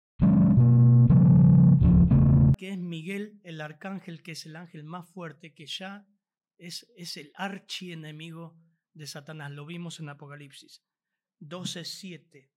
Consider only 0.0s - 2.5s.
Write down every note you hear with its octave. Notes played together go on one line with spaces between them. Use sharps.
D#3 F#3 G#3 C#4
B2 A#3
C#3 F3 G3 A#3
D#1 C#2 D#3 F3
E1 C#3 A3 B3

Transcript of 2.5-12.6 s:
que es Miguel el arcángel, que es el ángel más fuerte, que ya es, es el archienemigo de Satanás. Lo vimos en Apocalipsis. 12.7,